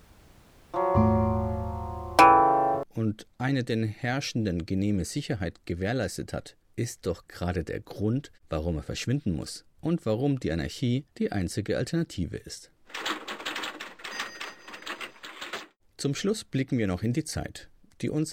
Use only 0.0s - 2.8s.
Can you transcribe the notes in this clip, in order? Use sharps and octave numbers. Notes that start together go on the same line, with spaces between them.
F3 F#3
D#1 G#2 A3 C6 D6
C#3 E3 A4 G5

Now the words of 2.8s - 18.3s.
und eine den Herrschenden genehme Sicherheit gewährleistet hat, ist doch gerade der Grund, warum er verschwinden muss und warum die Anarchie die einzige Alternative ist. Zum Schluss blicken wir noch in die Zeit, die uns